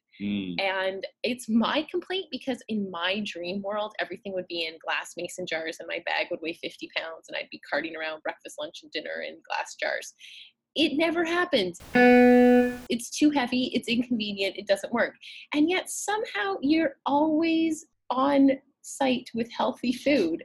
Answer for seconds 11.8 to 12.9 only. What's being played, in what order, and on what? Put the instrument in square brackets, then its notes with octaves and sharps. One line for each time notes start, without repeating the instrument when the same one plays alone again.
[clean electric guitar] B3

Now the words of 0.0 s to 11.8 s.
Mm. And it's my complaint because in my dream world, everything would be in glass mason jars and my bag would weigh 50 pounds and I'd be carting around breakfast, lunch, and dinner in glass jars. It never happens.